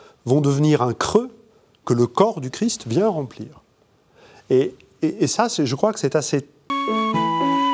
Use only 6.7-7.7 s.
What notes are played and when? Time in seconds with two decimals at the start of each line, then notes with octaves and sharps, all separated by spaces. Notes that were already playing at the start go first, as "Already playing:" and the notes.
Already playing: C#4 C#6
6.88 A3
7.14 E3 B5
7.41 C#4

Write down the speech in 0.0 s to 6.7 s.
vont devenir un creux que le corps du Christ vient remplir. Et et, ça, je crois que c'est assez